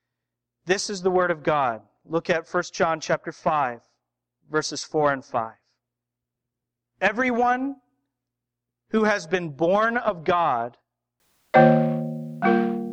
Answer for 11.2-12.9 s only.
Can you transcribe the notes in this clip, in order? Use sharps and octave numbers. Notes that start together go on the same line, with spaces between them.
D#3 A#3 F4 C5 D#5
G3 A#3 F4 A#4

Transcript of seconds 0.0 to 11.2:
This is the word of God. Look at 1 John chapter 5, verses 4 and 5. Everyone who has been born of God